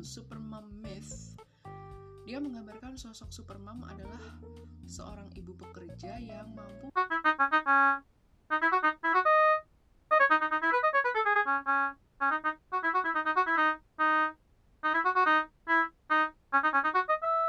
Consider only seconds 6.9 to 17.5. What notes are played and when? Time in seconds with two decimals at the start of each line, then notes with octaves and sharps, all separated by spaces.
6.97 F#4
7.11 E4
7.25 D#4
7.39 C#4
7.52 D#4
7.67 C#4
8.51 D#4
8.62 E4
8.72 F#4
8.83 D#4
9.04 E4
9.14 F#4
9.25 D#5
10.11 D#5
10.20 C#5
10.30 D#4
10.41 D#4
10.51 D#4
10.62 E4
10.73 B4
10.83 D#5
10.94 C#5
11.05 B4
11.15 A4
11.26 G#4
11.36 G#4
11.46 C#4
11.67 C#4
12.21 C#4
12.31 D#4
12.45 D#4
12.73 F#4
12.84 E4
12.94 F#4
13.05 E4
13.15 D#4
13.26 D#4
13.36 F#4
13.47 E4
13.57 D#4
14.00 D#4
14.84 D#4
14.94 E4
15.05 F#4
15.16 F#4
15.26 D#4
15.68 E4
16.10 D#4
16.53 C#4
16.63 D#4
16.74 C#4
16.84 D#4
16.95 F#4
17.09 D#5
17.23 E5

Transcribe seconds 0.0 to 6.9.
Supermom Myth. Dia menggambarkan sosok supermom adalah seorang ibu pekerja yang mampu